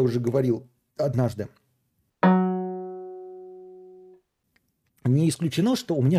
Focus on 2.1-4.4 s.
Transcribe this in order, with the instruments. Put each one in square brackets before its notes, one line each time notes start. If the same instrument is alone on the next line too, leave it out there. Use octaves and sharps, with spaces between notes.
[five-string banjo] F#3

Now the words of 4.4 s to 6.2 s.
не исключено, что у меня